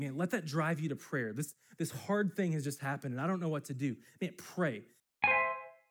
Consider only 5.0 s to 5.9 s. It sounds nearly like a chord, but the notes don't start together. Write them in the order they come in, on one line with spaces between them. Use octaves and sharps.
G#5 C5 E5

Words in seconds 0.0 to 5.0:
Man, let that drive you to prayer. This, this hard thing has just happened and I don't know what to do. Man, pray.